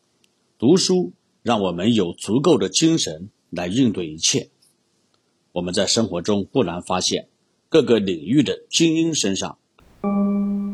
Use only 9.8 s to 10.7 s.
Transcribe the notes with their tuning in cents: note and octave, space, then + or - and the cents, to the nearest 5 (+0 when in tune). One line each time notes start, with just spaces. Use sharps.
G3 +45 D6 -10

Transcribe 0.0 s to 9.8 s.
读书让我们有足够的精神来应对一切。我们在生活中不难发现，各个领域的精英身上